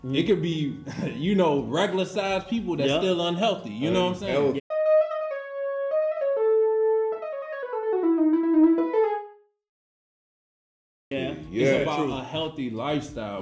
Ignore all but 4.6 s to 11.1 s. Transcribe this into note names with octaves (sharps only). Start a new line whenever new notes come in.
D#5
D#5
E5
D#5
D#5
C#5
D#5
D#5
E5
D#5
C#5
A4
E5
D#5
C#5
D#5
C#5
B4
A4
A4
F#4
E4
D#4
E4
E4
D#4
E4
B4
A4
G#4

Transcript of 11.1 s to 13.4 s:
Yeah. Yeah. it's about true. a healthy lifestyle.